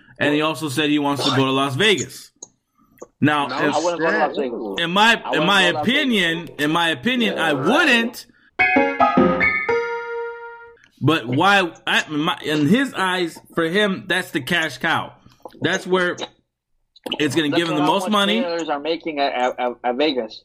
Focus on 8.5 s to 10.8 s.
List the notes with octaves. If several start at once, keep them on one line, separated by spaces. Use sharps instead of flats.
F#5 G6 G#6 C7 C#7 D#7
C#4 A#4
E5 F5 G5 G#5 D#6 E6
C#2 F3 F#3 C4
A6 C7 C#7
A#4